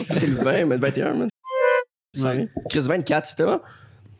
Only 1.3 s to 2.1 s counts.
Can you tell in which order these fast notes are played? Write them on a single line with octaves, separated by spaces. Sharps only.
C6 C5 D5 B4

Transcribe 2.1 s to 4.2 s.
sorry. Chris 24, c'était bon?